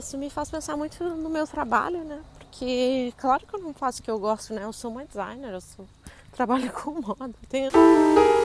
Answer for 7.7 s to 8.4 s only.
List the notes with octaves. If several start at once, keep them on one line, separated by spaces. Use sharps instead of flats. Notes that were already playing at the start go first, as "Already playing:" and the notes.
E4 G4 A4
D#4
G#4 A#4